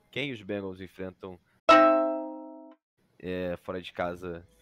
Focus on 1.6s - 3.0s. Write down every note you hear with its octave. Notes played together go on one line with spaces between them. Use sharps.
C4 D#4 E5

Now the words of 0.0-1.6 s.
Quem os Bengals enfrentam